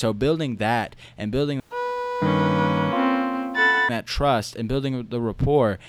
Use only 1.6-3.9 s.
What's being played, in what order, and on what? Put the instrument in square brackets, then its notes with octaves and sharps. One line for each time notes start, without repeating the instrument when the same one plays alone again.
[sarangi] B4
[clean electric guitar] G2 D#3 [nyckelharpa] A#3 C#4
[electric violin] C4 [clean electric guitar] F4
[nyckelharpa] A4 F#5 [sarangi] B5 [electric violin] A6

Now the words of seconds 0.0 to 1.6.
so building that and building